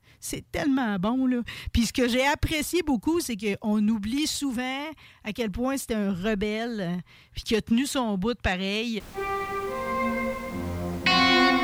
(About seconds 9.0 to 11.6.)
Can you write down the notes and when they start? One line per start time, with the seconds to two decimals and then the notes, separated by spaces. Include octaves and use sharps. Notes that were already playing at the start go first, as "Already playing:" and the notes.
9.15 G4
9.66 A#3 C5
10.50 F2
11.07 C4 F4 F#4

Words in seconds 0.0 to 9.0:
C'est tellement bon, là. Puis ce que j'ai apprécié beaucoup, c'est qu'on oublie souvent à quel point c'était un rebelle, euh, puis qui a tenu son bout pareil.